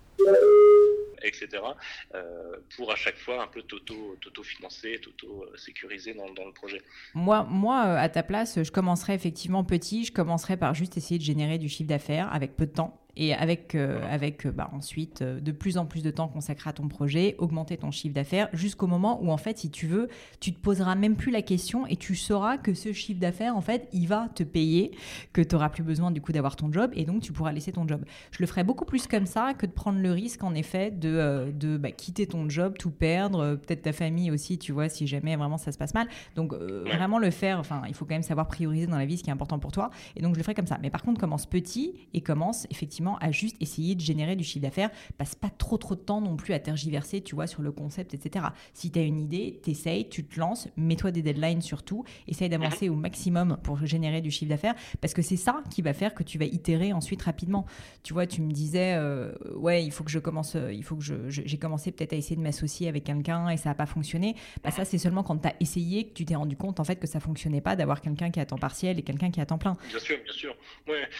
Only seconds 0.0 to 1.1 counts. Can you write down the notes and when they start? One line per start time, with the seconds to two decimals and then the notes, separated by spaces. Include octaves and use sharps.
0.19 G4
0.26 D5
0.33 B4
0.40 G#4